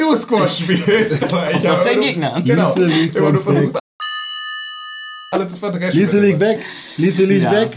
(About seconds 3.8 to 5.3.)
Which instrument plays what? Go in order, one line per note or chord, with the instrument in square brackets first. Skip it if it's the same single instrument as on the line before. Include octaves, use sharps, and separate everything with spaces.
[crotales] D#6 A6 F#7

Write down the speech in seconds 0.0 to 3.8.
du Squash spielst. Ich auf habe deinen Gegner an. Genau. Lethal League Immer nur versucht, weg.